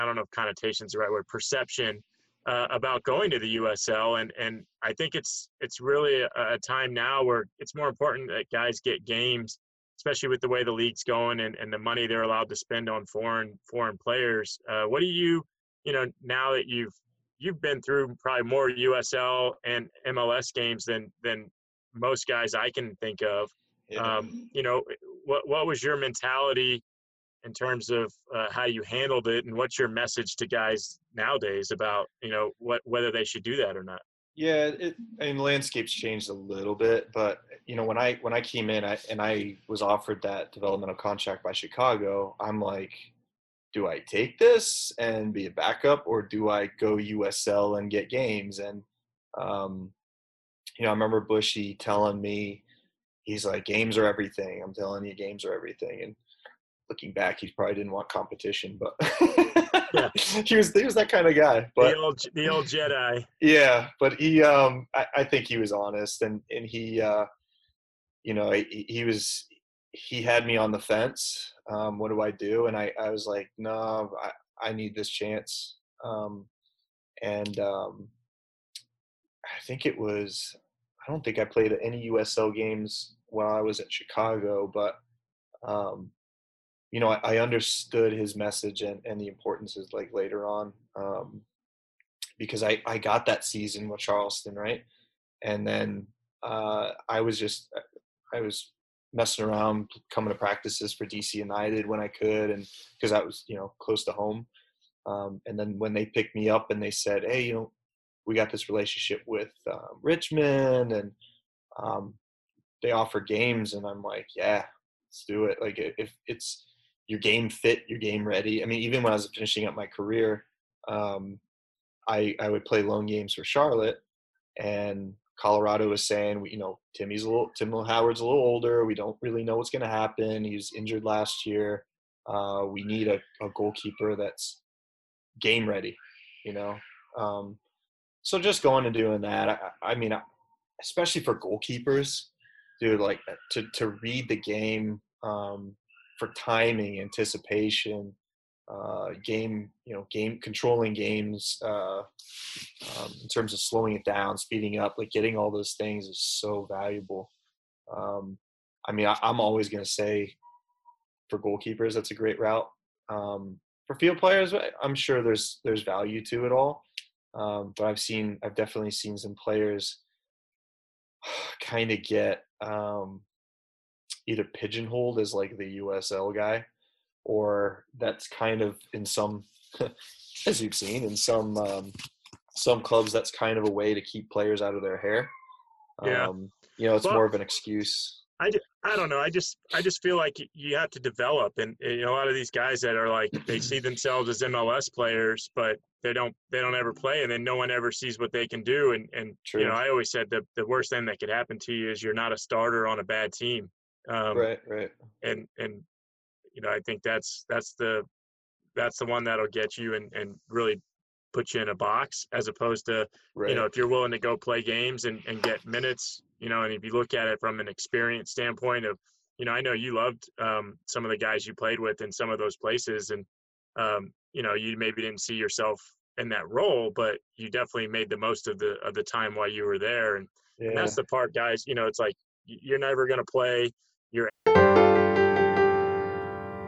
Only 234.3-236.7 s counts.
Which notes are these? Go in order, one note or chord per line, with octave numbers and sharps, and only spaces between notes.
A4
G2 G3 D4 G4 C5
F4 A4
G4
G4
G4
G4